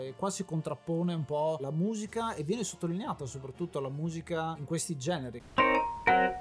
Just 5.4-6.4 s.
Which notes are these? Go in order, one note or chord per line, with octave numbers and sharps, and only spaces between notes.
C4 D#4 A#4 C#5 C6
A#5
F#3 C4 F#4 A#4 F#5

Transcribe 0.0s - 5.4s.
e qua si contrappone un po' la musica e viene sottolineata soprattutto la musica in questi generi.